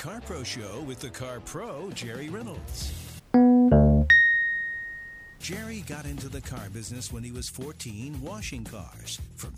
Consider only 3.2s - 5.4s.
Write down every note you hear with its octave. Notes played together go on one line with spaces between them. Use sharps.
B3
D2
A#6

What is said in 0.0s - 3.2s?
Car Pro Show with the Car Pro, Jerry Reynolds.